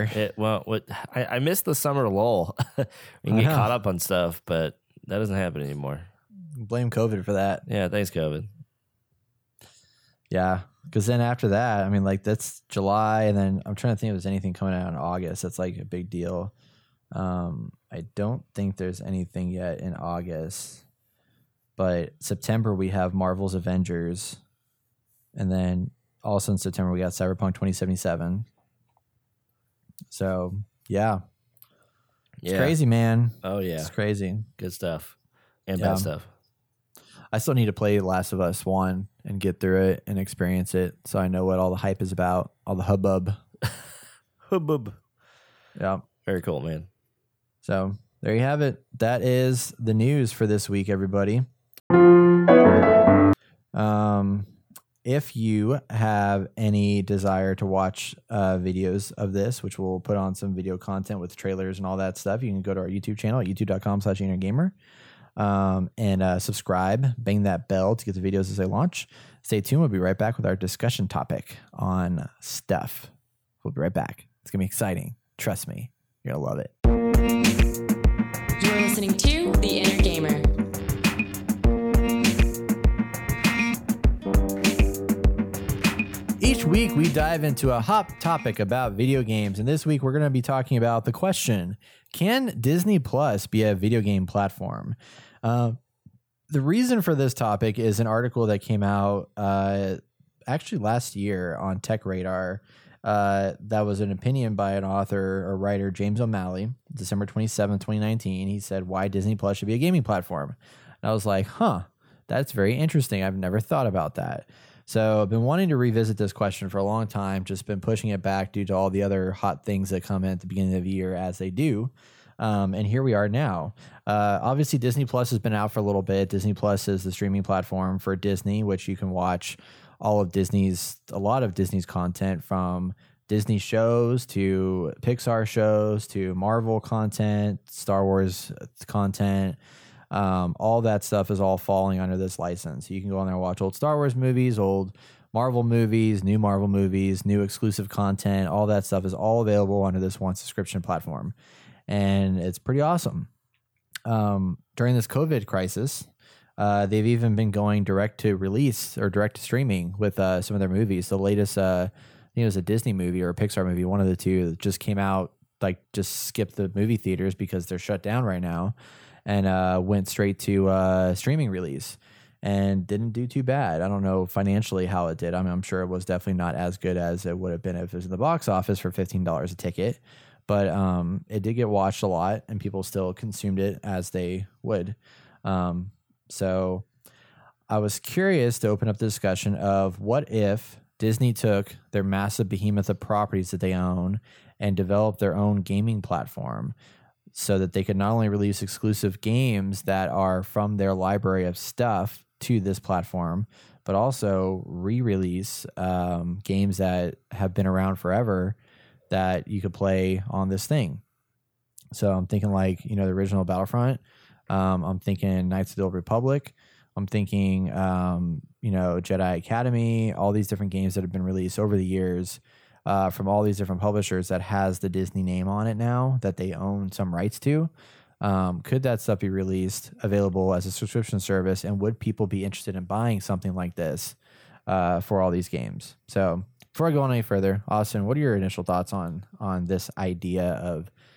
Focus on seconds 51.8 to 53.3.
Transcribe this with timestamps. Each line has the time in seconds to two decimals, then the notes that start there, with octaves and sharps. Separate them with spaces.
51.90 F3 F4
52.48 B3 E4 B4 C#5
52.65 F#2 A3
52.83 A4 E5
53.07 G2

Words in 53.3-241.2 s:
Um, if you have any desire to watch uh, videos of this, which we'll put on some video content with trailers and all that stuff, you can go to our YouTube channel at youtube.com slash um, and uh, subscribe, bang that bell to get the videos as they launch. Stay tuned. We'll be right back with our discussion topic on stuff. We'll be right back. It's going to be exciting. Trust me. You're going to love it. You're listening to The Inner Gamer. Week, we dive into a hot topic about video games. And this week, we're going to be talking about the question Can Disney Plus be a video game platform? Uh, the reason for this topic is an article that came out uh, actually last year on TechRadar. Uh, that was an opinion by an author or writer, James O'Malley, December 27, 2019. He said, Why Disney Plus should be a gaming platform. And I was like, Huh, that's very interesting. I've never thought about that. So I've been wanting to revisit this question for a long time, just been pushing it back due to all the other hot things that come in at the beginning of the year as they do. Um, and here we are now. Uh, obviously, Disney Plus has been out for a little bit. Disney Plus is the streaming platform for Disney, which you can watch all of Disney's, a lot of Disney's content from Disney shows to Pixar shows to Marvel content, Star Wars content. Um, all that stuff is all falling under this license. You can go on there and watch old Star Wars movies, old Marvel movies, new Marvel movies, new exclusive content. All that stuff is all available under this one subscription platform. And it's pretty awesome. Um, during this COVID crisis, uh, they've even been going direct to release or direct to streaming with uh, some of their movies. The latest, uh, I think it was a Disney movie or a Pixar movie, one of the two, that just came out, like just skipped the movie theaters because they're shut down right now and uh, went straight to uh, streaming release and didn't do too bad. I don't know financially how it did. I mean, I'm sure it was definitely not as good as it would have been if it was in the box office for $15 a ticket, but um, it did get watched a lot and people still consumed it as they would. Um, so I was curious to open up the discussion of what if Disney took their massive behemoth of properties that they own and developed their own gaming platform so that they could not only release exclusive games that are from their library of stuff to this platform, but also re-release um, games that have been around forever that you could play on this thing. So I'm thinking like you know the original Battlefront. Um, I'm thinking Knights of the Old Republic. I'm thinking um, you know Jedi Academy. All these different games that have been released over the years uh, from all these different publishers that has the Disney name on it now that they own some rights to. Um, could that stuff be released, available as a subscription service, and would people be interested in buying something like this uh, for all these games? So, before I go on any further, Austin, what are your initial thoughts on on this idea of